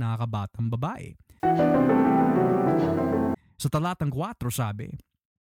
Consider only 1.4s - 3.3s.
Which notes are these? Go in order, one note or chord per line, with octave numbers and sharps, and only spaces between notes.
E3 F#4 F#5
B3 D4 D5
C3 C4 C5
G3 A3 A4
E3 G3 G4
B3
C3 F#3 F#4
G3
D3 E3 E4
F#2
F#2 C4
A3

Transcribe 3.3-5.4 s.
Sa talatang 4 sabi,